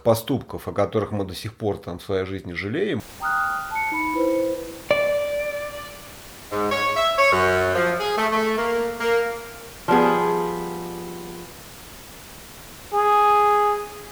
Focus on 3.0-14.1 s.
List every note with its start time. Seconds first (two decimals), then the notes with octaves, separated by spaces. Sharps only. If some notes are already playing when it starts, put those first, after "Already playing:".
3.20 G5 A#5 D#6 F6 F#6
3.71 A5 C#7
3.92 D#4 B5 C#7
4.14 E4 B4 C5
4.91 D5
6.52 G#2
6.71 C#5
6.97 E5
7.18 C#5
7.32 F#2
7.75 F3
8.00 G#4
8.18 A3
8.33 A3
8.58 A#3
9.01 A#3
9.88 F3 G3 B3 G#4
12.93 G#4